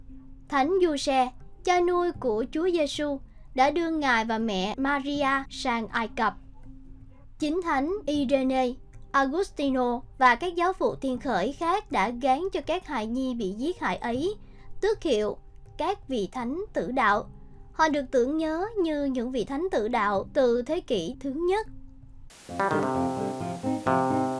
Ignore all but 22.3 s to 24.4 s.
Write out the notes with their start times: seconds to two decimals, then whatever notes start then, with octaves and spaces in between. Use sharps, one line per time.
22.49 F2
22.60 G3
22.71 D3 D#3 G3
22.83 C3
22.95 F2
23.17 D3 G3
23.40 F3
23.63 C4 D#4
23.86 C3 F3
24.10 C4 D#4